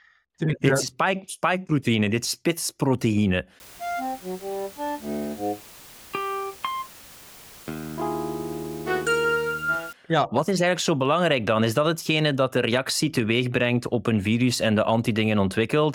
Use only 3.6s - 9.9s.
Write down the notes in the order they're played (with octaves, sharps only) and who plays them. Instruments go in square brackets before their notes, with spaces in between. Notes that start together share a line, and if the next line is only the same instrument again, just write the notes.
[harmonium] F5
C4
F#3
G3
D4
D2
G#2
[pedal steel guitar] G4
C6
[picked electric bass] D#2
[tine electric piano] E4 F4 G#4
[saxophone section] A3 B3 F#4
[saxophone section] A#4 [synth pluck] F6
[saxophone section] E3